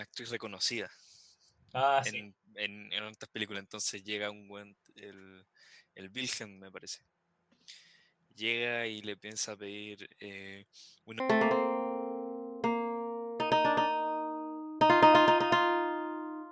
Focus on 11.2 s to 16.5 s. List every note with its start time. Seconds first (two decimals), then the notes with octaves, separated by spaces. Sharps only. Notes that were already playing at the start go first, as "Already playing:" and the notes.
Already playing: C4
11.29 A3
11.41 A#3
11.51 C4
12.64 A#3
13.40 D#4
13.52 D#4
13.65 D4
13.77 D#4
14.81 D#4
14.90 F4
15.02 D#4
15.15 F4
15.28 D#4
15.40 D#4
15.52 F4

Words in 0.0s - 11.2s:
actriz reconocida. Ah, sí. en, otras películas. Entonces llega un buen, el, el Wilhelm, me parece. Llega y le piensa pedir eh, un